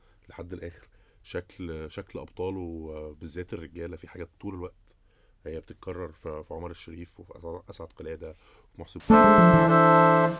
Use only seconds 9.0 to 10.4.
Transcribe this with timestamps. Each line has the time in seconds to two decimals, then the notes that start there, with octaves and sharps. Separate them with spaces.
9.09 A3 D4 A4 C5 E5
9.24 G#3
9.38 F3
9.53 E3
9.67 D4 A4 C5 E5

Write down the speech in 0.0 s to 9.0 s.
لحد الآخر. شكل شكل أبطاله آه، بالذات الرجالة في حاجات طول الوقت هي بتتكرر في عمر الشريف وفي اسعد قلادة وفي محسن